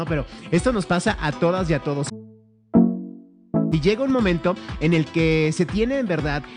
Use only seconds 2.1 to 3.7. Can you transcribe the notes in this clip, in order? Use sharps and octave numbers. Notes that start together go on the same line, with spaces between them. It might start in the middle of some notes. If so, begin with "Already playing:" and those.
Already playing: A2 A3
F#3 A#3 C#4 E4
E3 A3 C#4 E4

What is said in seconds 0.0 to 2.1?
Pero esto nos pasa a todas y a todos.